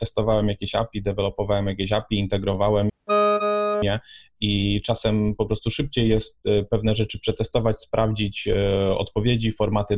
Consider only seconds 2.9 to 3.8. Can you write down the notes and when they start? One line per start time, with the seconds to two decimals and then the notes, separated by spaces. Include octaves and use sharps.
3.09 G#3 D#6
3.40 G#3 D#6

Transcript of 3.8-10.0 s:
je i czasem po prostu szybciej jest e, pewne rzeczy przetestować, sprawdzić e, odpowiedzi, formaty